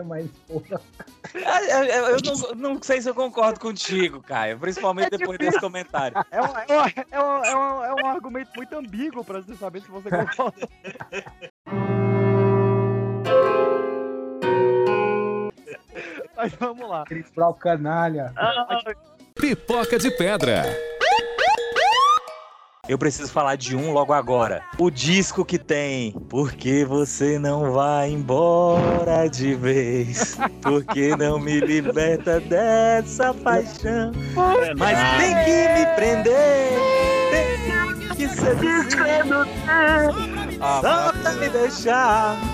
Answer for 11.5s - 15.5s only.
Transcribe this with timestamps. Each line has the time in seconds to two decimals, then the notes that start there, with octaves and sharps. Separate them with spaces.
11.68 A#1 G3
13.25 A3 C4 F4 G4
13.42 G4 G#4
14.42 B2 D#4 D#5
14.86 G#3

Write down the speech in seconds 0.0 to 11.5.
Mas, porra. Ah, Eu, eu- eu não, não sei se eu concordo contigo, Caio. Principalmente depois desse comentário. É um, é, um, é, um, é, um, é um argumento muito ambíguo pra você saber se você concorda.